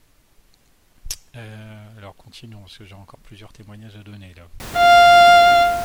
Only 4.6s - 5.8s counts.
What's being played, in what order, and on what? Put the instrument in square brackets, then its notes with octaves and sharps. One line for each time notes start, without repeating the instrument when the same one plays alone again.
[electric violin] F5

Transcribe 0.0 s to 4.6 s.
Euh, alors continuons, parce que j'ai encore plusieurs témoignages à donner là.